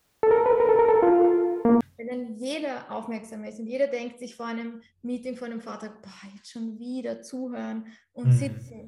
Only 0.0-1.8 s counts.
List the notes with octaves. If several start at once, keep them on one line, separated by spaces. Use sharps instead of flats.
A4
A#4
B4
A#4
A4
A#4
A4
F4
A#3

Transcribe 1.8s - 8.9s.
Wenn dann jeder aufmerksam ist und jeder denkt sich vor einem Meeting, vor einem Vortrag, boah, jetzt schon wieder zuhören und mhm. sitzen.